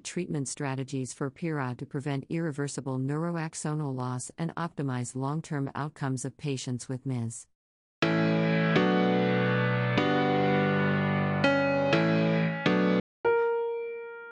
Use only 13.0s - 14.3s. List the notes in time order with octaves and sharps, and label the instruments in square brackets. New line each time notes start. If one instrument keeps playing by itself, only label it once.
[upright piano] A#4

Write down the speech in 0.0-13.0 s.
treatment strategies for PIRA to prevent irreversible neuroaxonal loss and optimize long term outcomes of patients with MS.